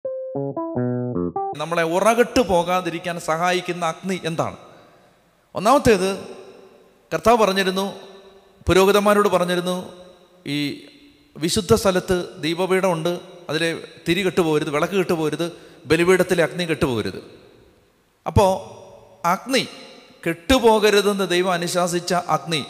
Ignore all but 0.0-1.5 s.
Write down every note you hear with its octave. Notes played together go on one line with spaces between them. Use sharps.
C5
C#3
E4
B2
F2
G4